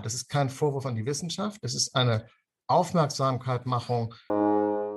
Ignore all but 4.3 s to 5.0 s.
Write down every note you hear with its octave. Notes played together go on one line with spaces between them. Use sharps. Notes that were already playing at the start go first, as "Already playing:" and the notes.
Already playing: G#2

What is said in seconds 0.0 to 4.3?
das ist kein Vorwurf an die Wissenschaft, es ist eine Aufmerksamkeitmachung